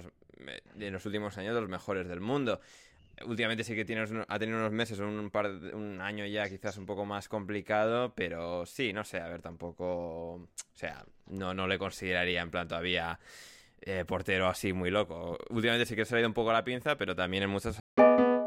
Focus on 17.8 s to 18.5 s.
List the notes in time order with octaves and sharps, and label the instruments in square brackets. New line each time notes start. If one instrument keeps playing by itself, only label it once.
[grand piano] B3 [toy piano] G#4 D#5 G#5
[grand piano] B3